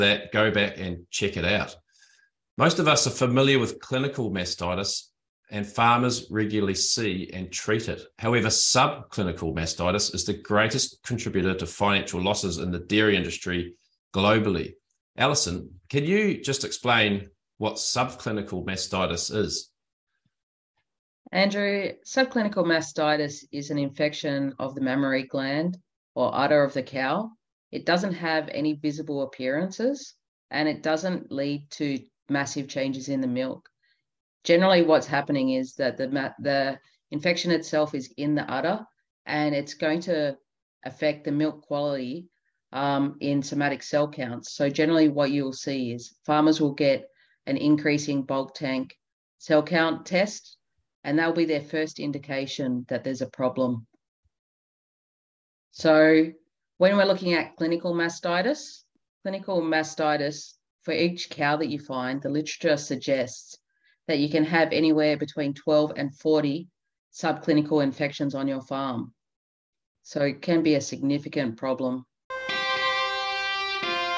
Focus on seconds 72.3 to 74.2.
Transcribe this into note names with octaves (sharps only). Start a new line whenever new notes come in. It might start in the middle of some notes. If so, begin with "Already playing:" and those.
Already playing: C5
G4
G4
F4 C5